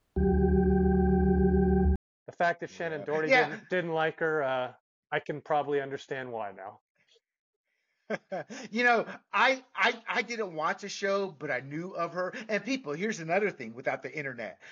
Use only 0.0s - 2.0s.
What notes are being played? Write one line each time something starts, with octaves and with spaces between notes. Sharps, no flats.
D2 F#3 G4